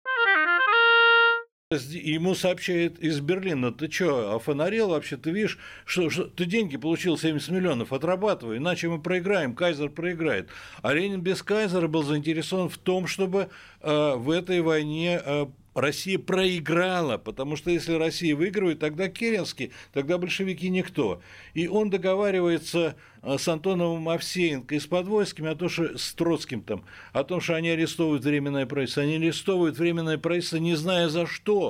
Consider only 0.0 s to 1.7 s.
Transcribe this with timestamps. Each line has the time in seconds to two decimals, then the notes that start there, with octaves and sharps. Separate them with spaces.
0.07 C5
0.17 A#4
0.26 G4
0.35 D#4
0.46 F4
0.59 C5
0.67 G#4
0.73 A#4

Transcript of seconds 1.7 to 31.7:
Ему сообщает из Берлина, ты что, офонарел вообще? Ты видишь, что, что ты деньги получил 70 миллионов, отрабатывай, иначе мы проиграем, Кайзер проиграет. А Ленин без Кайзера был заинтересован в том, чтобы э, в этой войне э, Россия проиграла, потому что если Россия выигрывает, тогда Керенский, тогда большевики никто. И он договаривается с Антоновым Овсеенко и с Подвойским о том, что с Троцким там, о том, что они арестовывают временное правительство. Они арестовывают временное правительство, не зная за что.